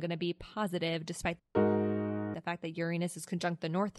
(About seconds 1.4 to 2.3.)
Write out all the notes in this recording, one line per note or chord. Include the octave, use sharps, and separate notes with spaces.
G#2 G#3 D#4 F#4 A#4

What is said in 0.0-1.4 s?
going to be positive despite